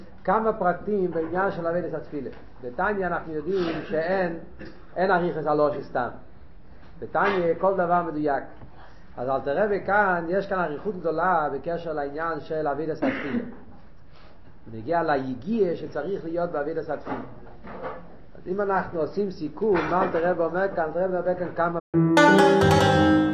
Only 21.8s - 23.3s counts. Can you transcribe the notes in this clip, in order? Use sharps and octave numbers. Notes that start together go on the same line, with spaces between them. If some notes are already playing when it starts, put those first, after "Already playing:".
E3
D4
G3
C#4
G#1 C4
C#4
C4
G#2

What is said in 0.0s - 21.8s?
כמה פרטים בעניין של אבידס התפילה. בטניה אנחנו יודעים שאין, אין אריכס הלושי סתם. בטניה כל דבר מדויק. אז אל תראה וכאן, יש כאן אריכות גדולה בקשר לעניין של אבידס התפילה. נגיע ליגיע שצריך להיות באבידס התפילה. אז אם אנחנו עושים סיכום, מה אל תראה ואומר כאן, אל תראה מדבר כאן כמה